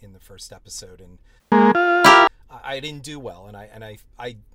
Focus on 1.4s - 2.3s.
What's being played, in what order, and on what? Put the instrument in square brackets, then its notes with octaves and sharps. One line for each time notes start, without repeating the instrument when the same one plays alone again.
[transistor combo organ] G#3 A#3
F4
[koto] E4 G4 A#4